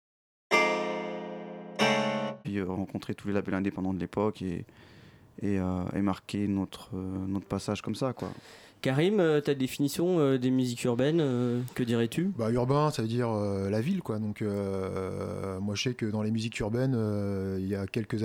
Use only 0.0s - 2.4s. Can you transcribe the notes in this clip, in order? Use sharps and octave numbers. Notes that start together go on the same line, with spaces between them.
F2 G#2 G#3 A#5 C6 D6
G#2 C#3 G#3 A3 F#5 G5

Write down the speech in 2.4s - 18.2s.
puis rencontrer tous les labels indépendants de l'époque et, et, euh, et marquer notre, euh, notre passage comme ça. Quoi. Karim, euh, ta définition euh, des musiques urbaines, euh, que dirais-tu? Bah, urbain, ça veut dire euh, la ville, quoi. Donc, euh, moi, je sais que dans les musiques urbaines, euh, il y a quelques